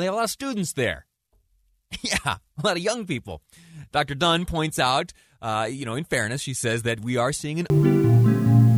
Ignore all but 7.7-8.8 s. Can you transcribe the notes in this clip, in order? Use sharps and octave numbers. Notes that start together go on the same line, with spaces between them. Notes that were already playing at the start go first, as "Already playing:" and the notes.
Already playing: D3 E4 G4
G3 B3 E4 G4
A#2
F3 A3 C#4
A#2